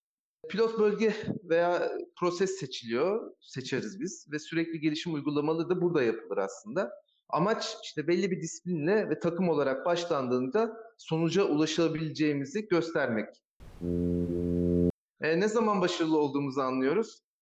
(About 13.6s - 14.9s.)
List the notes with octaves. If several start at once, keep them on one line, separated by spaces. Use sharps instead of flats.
F2
F2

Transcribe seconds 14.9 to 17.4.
E, ne zaman başarılı olduğumuzu anlıyoruz.